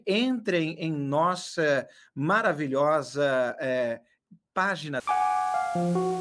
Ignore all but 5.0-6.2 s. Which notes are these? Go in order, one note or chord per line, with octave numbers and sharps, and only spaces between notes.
F#5 G#5 D6
F5
F3
F#4